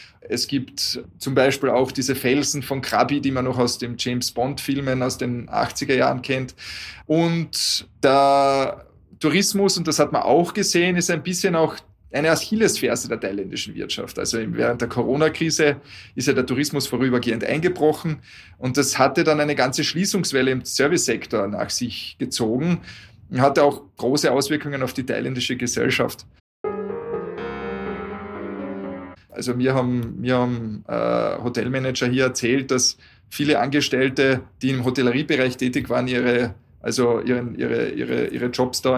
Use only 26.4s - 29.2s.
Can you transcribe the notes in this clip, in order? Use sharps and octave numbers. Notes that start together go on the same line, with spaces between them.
G3 G#4
G1 A#4
A#4
F3 G#4
C#2 A#4
G3 A#4
F2 G#4
G#3 G4
G2 F4
G3 C#4
F2 C#4